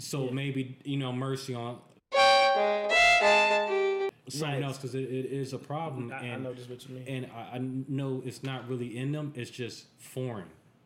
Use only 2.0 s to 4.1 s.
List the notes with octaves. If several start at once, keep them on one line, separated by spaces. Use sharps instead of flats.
C#5 G5
G#3
E5 F5
G#3 A5
G4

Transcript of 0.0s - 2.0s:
so Yeah. maybe you know mercy on